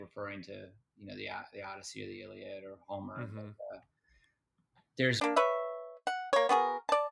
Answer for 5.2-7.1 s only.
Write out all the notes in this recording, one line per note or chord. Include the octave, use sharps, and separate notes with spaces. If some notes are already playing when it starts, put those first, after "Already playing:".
A#3 D4
B4 C#5 E5
F#5
A#3 C#5
B3 F#4 G#4 A#4
D5 A5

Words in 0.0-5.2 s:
referring to you know the the Odyssey or the Iliad or Homer. Mm-hmm. But, uh, there's